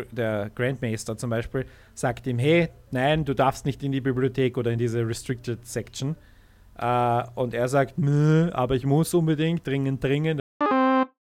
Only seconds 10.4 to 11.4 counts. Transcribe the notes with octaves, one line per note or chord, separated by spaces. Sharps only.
D4
G#4
C4